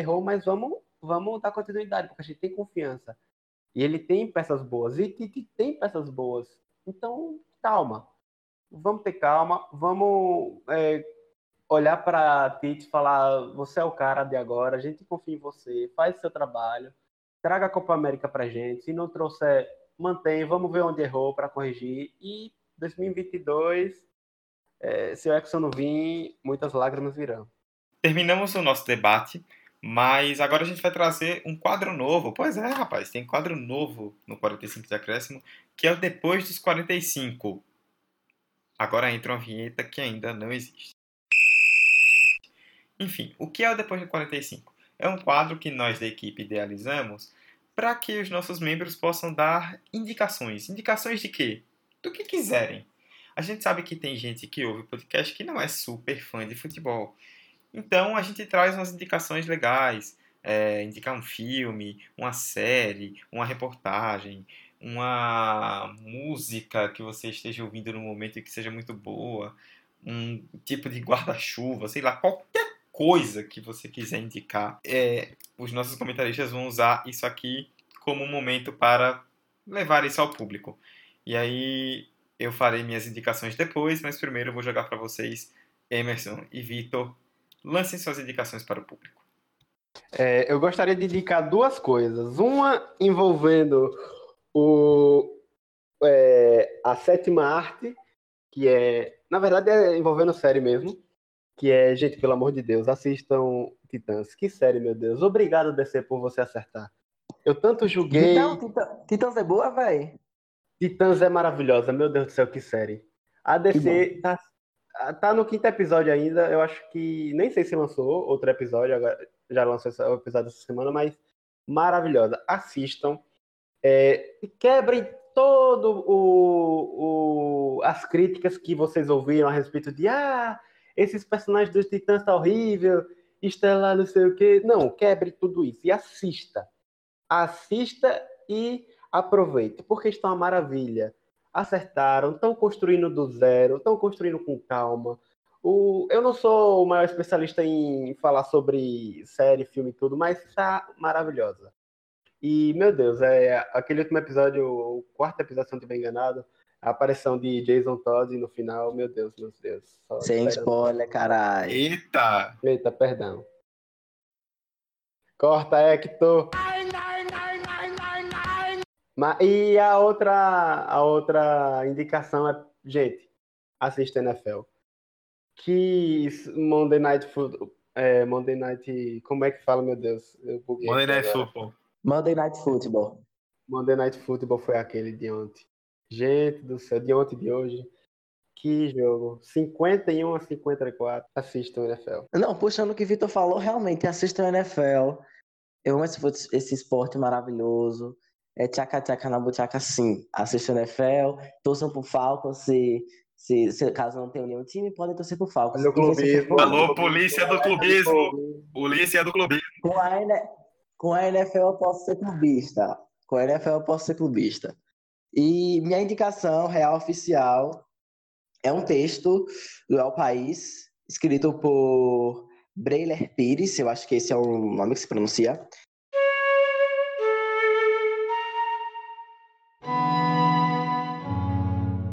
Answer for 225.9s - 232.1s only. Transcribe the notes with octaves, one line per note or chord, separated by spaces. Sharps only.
C#5
A4
A#5
D3 E3 B3 B5
F#2 A2 C#4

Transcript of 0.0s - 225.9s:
errou, mas vamos, vamos dar continuidade, porque a gente tem confiança. E ele tem peças boas. E Tite tem peças boas. Então, calma. Vamos ter calma. Vamos é, olhar para Tite e falar: você é o cara de agora, a gente confia em você, faz seu trabalho, traga a Copa América para gente. Se não trouxer, mantém. Vamos ver onde errou para corrigir. E 2022, é, se o Exxon não vir, muitas lágrimas virão. Terminamos o nosso debate. Mas agora a gente vai trazer um quadro novo. Pois é, rapaz, tem quadro novo no 45 de acréscimo, que é o Depois dos 45. Agora entra uma vinheta que ainda não existe. Enfim, o que é o Depois dos 45? É um quadro que nós da equipe idealizamos para que os nossos membros possam dar indicações. Indicações de quê? Do que quiserem. A gente sabe que tem gente que ouve podcast que não é super fã de futebol. Então a gente traz umas indicações legais, é, indicar um filme, uma série, uma reportagem, uma música que você esteja ouvindo no momento e que seja muito boa, um tipo de guarda-chuva, sei lá, qualquer coisa que você quiser indicar. É, os nossos comentaristas vão usar isso aqui como um momento para levar isso ao público. E aí eu farei minhas indicações depois, mas primeiro eu vou jogar para vocês, Emerson e Vitor, Lancem suas indicações para o público. É, eu gostaria de indicar duas coisas. Uma envolvendo o, é, a sétima arte, que é. Na verdade, é envolvendo série mesmo. Que é, gente, pelo amor de Deus, assistam Titãs. Que série, meu Deus. Obrigado, DC, por você acertar. Eu tanto julguei. Então, Titãs é boa, velho. Titãs é maravilhosa, meu Deus do céu, que série. A DC tá ah, tá no quinto episódio ainda. Eu acho que. Nem sei se lançou outro episódio, agora já lançou o episódio essa semana, mas maravilhosa. Assistam. É, quebrem todo o, o, as críticas que vocês ouviram a respeito de ah, esses personagens dos Titãs tá horrível, Estela não sei o quê. Não, quebre tudo isso e assista. Assista e aproveite, porque está uma maravilha acertaram, estão construindo do zero, estão construindo com calma. O, eu não sou o maior especialista em falar sobre série, filme e tudo, mas está maravilhosa. E, meu Deus, é aquele último episódio, o quarto episódio, se não estiver enganado, a aparição de Jason Todd no final, meu Deus, meu Deus. Sem spoiler, caralho. Eita! Eita, perdão. Corta, Hector. Mas, e a outra, a outra indicação é, gente, assista NFL. Que Monday Night Football, é, Monday Night, como é que fala, meu Deus? Monday Night agora. Football. Monday Night Football. Monday Night Football foi aquele de ontem. Gente do céu, de ontem e de hoje. Que jogo. 51 a 54. Assistam o NFL. Não, puxando o que o Vitor falou, realmente, assistam o NFL. Eu amo esse, esse esporte maravilhoso. É tchaca tchaca na buchaca, sim. Assistam o NFL, torçam pro Falcons, se, se, se caso não tenham nenhum time, podem torcer pro Falcons. Olha o se você clubismo. Alô, polícia do clubismo. Polícia do clubismo. Com a, com a NFL eu posso ser clubista. Com a NFL eu posso ser clubista. E minha indicação real oficial é um texto do El País, escrito por Breiler Pires, eu acho que esse é o nome que se pronuncia.